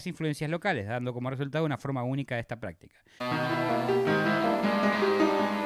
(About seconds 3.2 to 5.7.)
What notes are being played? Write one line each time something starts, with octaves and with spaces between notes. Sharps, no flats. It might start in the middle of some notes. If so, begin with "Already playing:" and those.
Already playing: B2
D#3
E4
A#3
G4
G#2 D#3
G#2 E4
G#2
G2 A#3
G2 G#3
G#3
G#2
G4
G2 D#4
G#3